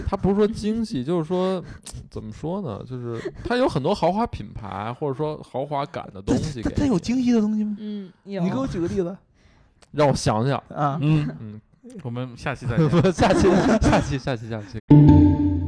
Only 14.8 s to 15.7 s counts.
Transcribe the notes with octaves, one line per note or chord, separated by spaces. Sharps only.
D3 D4
F2 D4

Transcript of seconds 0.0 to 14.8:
他不是说精细，就是说怎么说呢？就是他有很多豪华品牌，或者说豪华感的东西给你。它它有精细的东西吗？嗯，有你给我举个例子让我想想，啊！嗯，嗯，我们下期再见。不，下期下期下期下期。